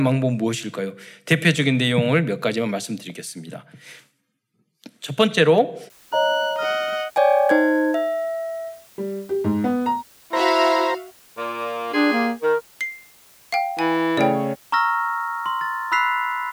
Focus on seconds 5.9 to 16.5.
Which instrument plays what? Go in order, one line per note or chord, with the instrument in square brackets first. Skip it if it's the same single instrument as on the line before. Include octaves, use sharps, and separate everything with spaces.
[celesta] C#5 D#5 A#5 [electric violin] F#6
[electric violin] D#5 F#5 [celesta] F6
[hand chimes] C#5 D5 G5 G#5
D#4 C5 G#6
E5
[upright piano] G3
G4
G#2
B3
A#5
[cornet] E4 [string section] F#4 E5 F5 [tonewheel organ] C5 A#5
[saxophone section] A#2 A#3
[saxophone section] A#2 G4 G#4 [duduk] D4
[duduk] A#3
[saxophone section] D#3 [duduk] A#4
[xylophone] C7
F5 G5
[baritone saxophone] E3 [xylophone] G#5
[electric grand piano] C#3 A3 C#5 [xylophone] D5 G5
[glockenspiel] A#5 C#6 E6 F6 A#6
C6
A6
B5 E6 F#6 B6 C7 F7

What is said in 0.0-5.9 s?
방법은 무엇일까요? 대표적인 내용을 몇 가지만 말씀드리겠습니다. 첫 번째로